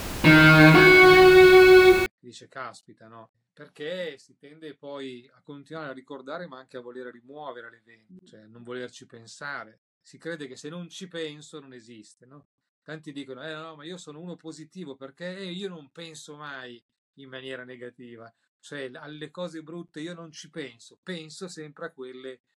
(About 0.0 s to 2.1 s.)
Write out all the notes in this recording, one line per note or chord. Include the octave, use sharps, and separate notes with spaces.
D#3
F#4